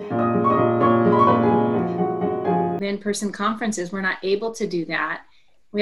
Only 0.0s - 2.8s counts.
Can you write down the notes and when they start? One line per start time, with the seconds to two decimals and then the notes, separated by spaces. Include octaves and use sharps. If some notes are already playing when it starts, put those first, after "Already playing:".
Already playing: G#3
0.10 A#2
0.18 D#5 D#6
0.34 G#3
0.44 C#6
0.50 D#5 D#6
0.57 A#2
0.80 A#2 C#5 C#6
1.05 G#3
1.12 B5
1.19 C#6
1.27 A#2 B4 B5
1.43 G#4 G#5
1.51 G#3
1.74 F3 F#4 F#5
1.98 G#3 F#4 F#5
2.21 G#3 F#4 F#5
2.44 F3 G#4 G#5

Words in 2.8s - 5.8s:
the in person conferences. We're not able to do that. We